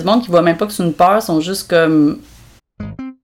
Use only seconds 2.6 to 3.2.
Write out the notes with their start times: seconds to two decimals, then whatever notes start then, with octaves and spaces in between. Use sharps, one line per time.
2.80 G#1 G#2 G#3
2.99 C4